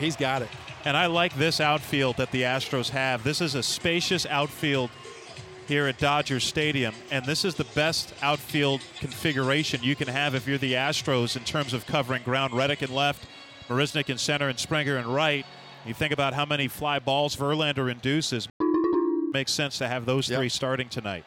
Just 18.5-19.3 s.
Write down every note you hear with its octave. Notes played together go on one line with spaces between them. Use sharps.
D#4 F4
E4
F4
D4 E4